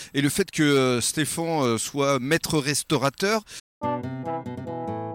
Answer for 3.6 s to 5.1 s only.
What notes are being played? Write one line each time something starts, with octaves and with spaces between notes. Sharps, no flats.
B2 D4
C3
C3 E3
B2
C3
B2 E3
A2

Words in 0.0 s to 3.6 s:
Et le fait que euh, Stéphane euh, soit maître restaurateur,